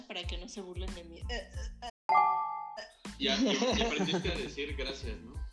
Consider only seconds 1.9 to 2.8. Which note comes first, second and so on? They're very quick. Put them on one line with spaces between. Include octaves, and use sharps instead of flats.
A5 F#5 D6 G#5